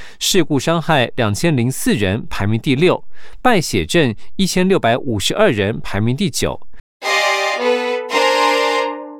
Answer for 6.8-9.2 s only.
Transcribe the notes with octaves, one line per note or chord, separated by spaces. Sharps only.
G4 D5 D#5 F5 G#5 C6
B3 A4 B4
D4 A#4 C5 G#5 A#5 C6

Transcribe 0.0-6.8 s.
事故伤害两千零四人，排名第六；败血症一千六百五十二人，排名第九；